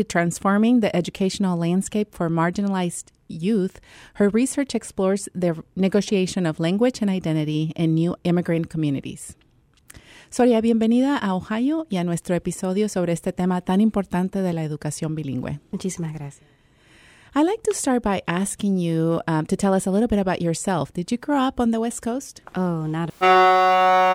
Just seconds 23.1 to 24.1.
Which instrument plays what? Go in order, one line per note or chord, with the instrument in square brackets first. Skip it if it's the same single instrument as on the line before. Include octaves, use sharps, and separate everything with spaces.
[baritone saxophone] F#3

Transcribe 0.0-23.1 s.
transforming the educational landscape for marginalized youth, her research explores the negotiation of language and identity in new immigrant communities. Soria, bienvenida a Ohio y a nuestro episodio sobre este tema tan importante de la educación bilingüe. Muchísimas gracias. I'd like to start by asking you um, to tell us a little bit about yourself. Did you grow up on the West Coast? Oh, not